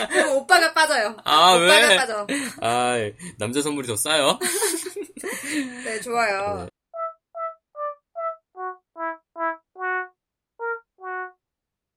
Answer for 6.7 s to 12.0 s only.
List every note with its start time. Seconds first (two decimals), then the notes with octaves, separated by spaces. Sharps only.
6.94 E5
7.35 E5
7.77 D5
8.17 E5
8.57 F#4
8.98 E4
9.38 E4
9.78 F#4
10.60 A#4
11.01 F#4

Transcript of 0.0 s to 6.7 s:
그럼 오빠가 빠져요. 아, 오빠가 왜? 빠져. 아, 남자 선물이 더 싸요? 네, 좋아요.